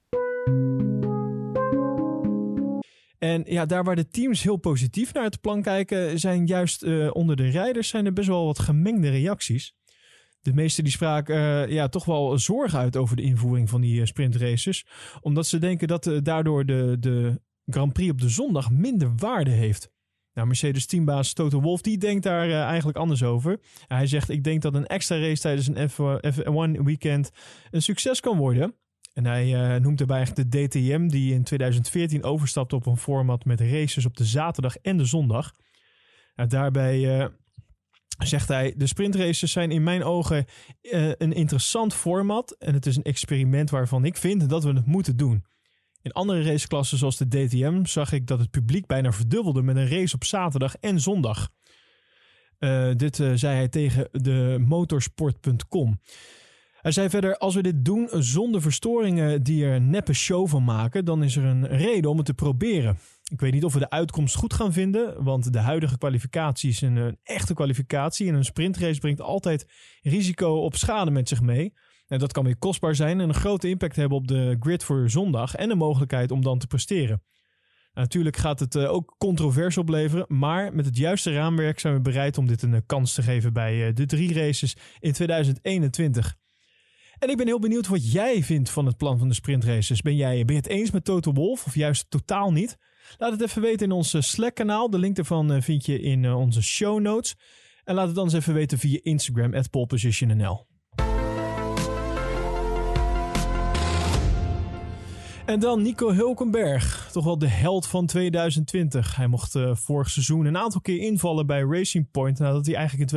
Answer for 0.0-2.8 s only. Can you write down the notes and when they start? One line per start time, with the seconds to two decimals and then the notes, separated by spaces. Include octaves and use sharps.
0.13 B4
0.47 C3
0.80 G#3
1.03 G#4
1.55 C5
1.72 C#4
1.98 D#4
2.24 G#3
2.57 C#4